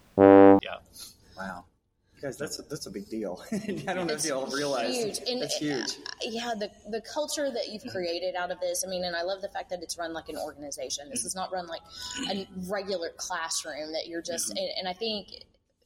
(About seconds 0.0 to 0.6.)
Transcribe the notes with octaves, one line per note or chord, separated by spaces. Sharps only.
G2